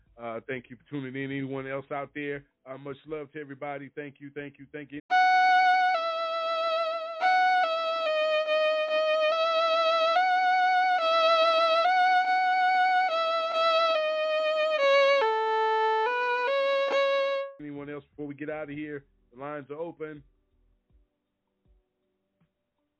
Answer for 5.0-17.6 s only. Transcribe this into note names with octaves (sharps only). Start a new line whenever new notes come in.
F#5
E5
F#5
E5
D#5
D#5
D#5
E5
F#5
E5
F#5
F#5
E5
E5
D#5
C#5
A4
B4
C#5
C#5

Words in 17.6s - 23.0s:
Anyone else before we get out of here? The lines are open.